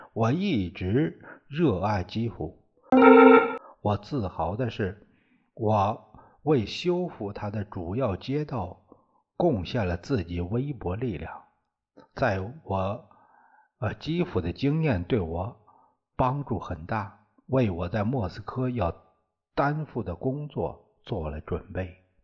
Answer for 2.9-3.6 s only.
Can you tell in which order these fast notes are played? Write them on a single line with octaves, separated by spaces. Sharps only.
C4 A#4 A4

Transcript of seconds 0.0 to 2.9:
我一直热爱基辅，